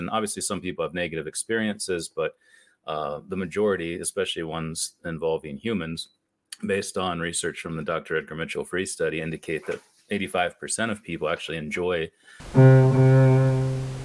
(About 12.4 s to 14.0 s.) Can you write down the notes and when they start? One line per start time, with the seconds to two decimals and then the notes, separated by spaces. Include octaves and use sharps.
12.55 C3
12.95 C3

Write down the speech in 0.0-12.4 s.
And obviously, some people have negative experiences, but uh, the majority, especially ones involving humans, based on research from the Dr. Edgar Mitchell Free study, indicate that 85% of people actually enjoy